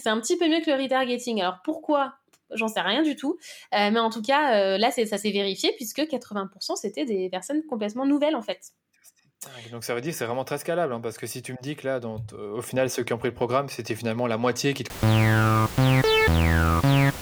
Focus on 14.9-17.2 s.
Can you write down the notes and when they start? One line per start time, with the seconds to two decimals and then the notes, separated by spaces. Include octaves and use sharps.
15.03 A2
15.78 C3
16.04 A4
16.28 E2
16.83 C#3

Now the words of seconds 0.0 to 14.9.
C'est un petit peu mieux que le retargeting. Alors pourquoi? J'en sais rien du tout. mais en tout cas, là, ça s'est vérifié puisque 80% c'était des personnes complètement nouvelles en fait. Donc ça veut dire que c'est vraiment très scalable, hein, parce que si tu me dis que là, au final, ceux qui ont pris le programme, c'était finalement la moitié qui ne te